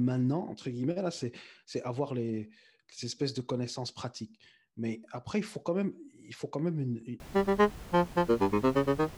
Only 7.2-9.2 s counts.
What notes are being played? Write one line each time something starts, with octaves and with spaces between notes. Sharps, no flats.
G3
G3
G#3
F3
F3
A#2
G2
G#2
C3
C#3
C#3
D#3